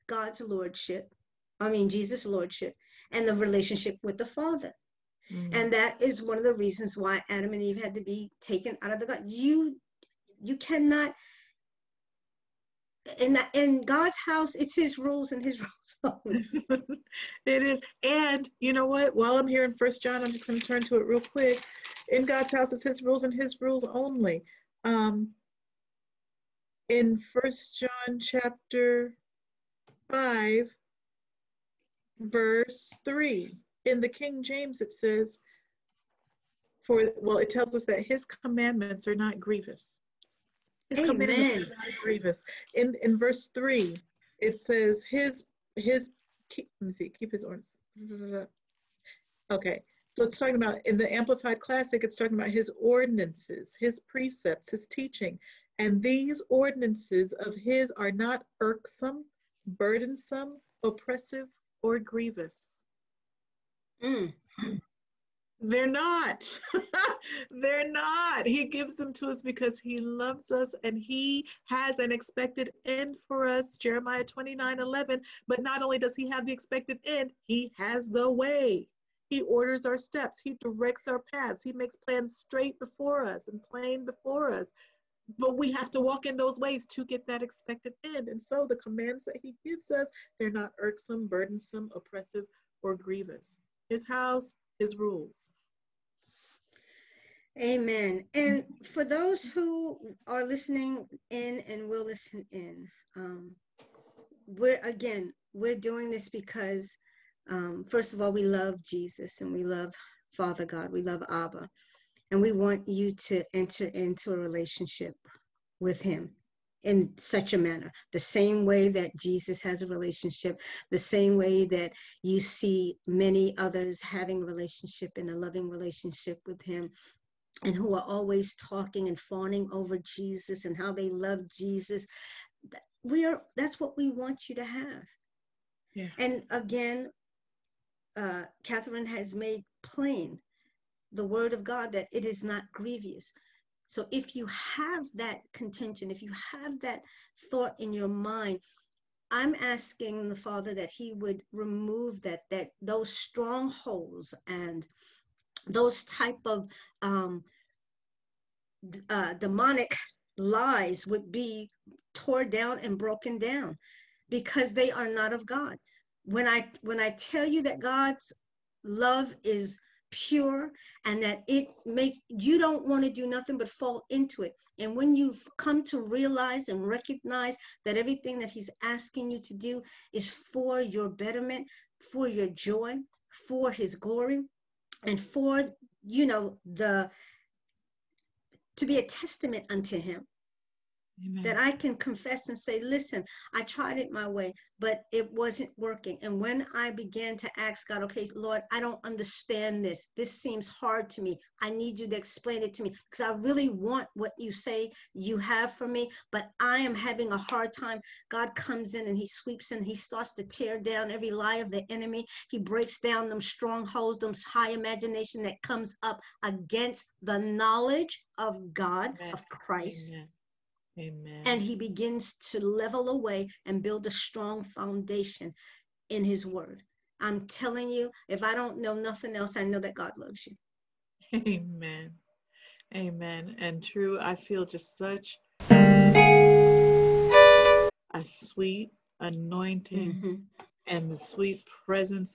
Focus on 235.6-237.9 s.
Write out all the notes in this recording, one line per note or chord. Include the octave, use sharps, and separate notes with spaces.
D3 G3 G#3 A#3
G#4 F5 F#5 G#5
B4 D5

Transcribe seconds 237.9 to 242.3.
a sweet anointing Mhm. and the sweet presence